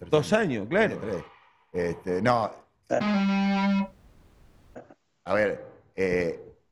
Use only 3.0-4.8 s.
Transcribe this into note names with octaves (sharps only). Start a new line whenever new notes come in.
G#3
G3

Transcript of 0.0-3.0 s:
tres Dos años, claro. Tres. Este, no,